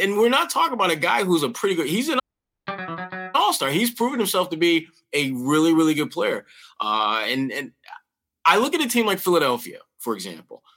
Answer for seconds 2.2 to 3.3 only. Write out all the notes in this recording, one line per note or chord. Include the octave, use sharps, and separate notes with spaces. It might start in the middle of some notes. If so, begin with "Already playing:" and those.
G3
F#3
E3
F#3
F#3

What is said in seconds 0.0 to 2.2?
and we're not talking about a guy who's a pretty good. He's an